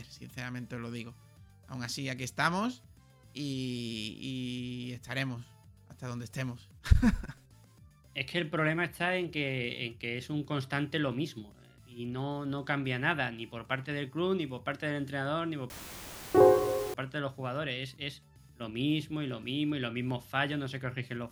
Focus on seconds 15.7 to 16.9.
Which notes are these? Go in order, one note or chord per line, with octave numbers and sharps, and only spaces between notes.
F#4 G#4 C5